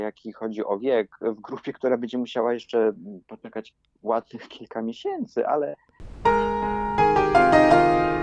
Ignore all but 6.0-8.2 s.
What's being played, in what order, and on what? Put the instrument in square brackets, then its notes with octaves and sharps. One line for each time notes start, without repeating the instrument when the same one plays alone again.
[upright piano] G#3 A#4 A#5
G#3
D#3 G#4 G#5
G4 G5
C4 F4 F5
D#4 D#5
D#3 F4 F5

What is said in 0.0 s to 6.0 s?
jak i chodzi o wiek, w grupie, która będzie musiała jeszcze poczekać ładnych kilka miesięcy, ale